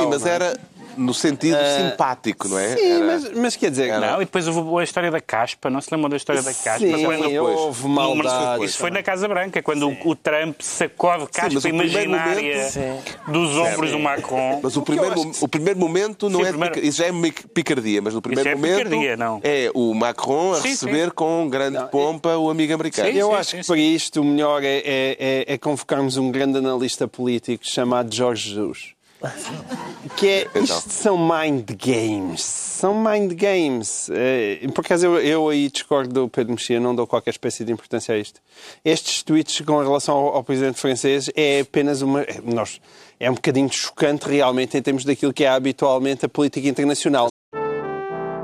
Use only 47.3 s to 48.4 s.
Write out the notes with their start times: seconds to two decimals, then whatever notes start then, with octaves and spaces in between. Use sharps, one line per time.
47.53 E2 D3 A3 C4 A4
47.81 G4
48.09 C2 C3 E3 A3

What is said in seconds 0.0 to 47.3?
Sim, mas é? era no sentido simpático, não é? Sim, Era- mas, mas quer dizer, Não, e depois houve a história da caspa. Não se lembram da história da caspa? Sim, Quando- depois. houve maldade. Isso foi na Casa Branca, quando o, o Trump sacode caspa o primeiro imaginária momento- dos ombros do Macron. Mas o primeiro, acho que- o primeiro momento não Sim, é. primeiro- Isso já é picardia, mas no primeiro é momento picardia, não. é o Macron a Sim, receber sim. com grande pompa o amigo americano. Sim, Eu sim, acho sim, que sim. Para isto o melhor é, é, é- é convocarmos um grande analista político chamado Jorge Jesus. Que é, Então. isto são mind games. São mind games. É, por acaso eu, eu aí discordo do Pedro Mexia, não dou qualquer espécie de importância a isto. Estes tweets com relação ao, ao presidente francês é apenas uma. é- Nós, é um bocadinho chocante realmente em termos daquilo que é habitualmente a política internacional.